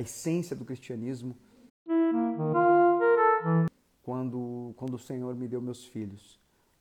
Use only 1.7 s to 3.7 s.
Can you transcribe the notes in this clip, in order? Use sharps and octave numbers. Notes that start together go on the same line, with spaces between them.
E4
A#3
D#3
F4
A#4
A4
E3